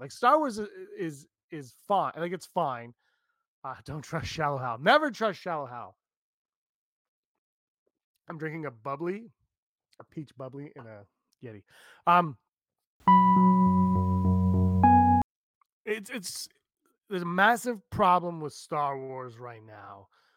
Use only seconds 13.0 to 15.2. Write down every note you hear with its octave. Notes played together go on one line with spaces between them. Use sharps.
F#3 B5
F#3
F#2
F#2
F#2
F#2
B3 G#5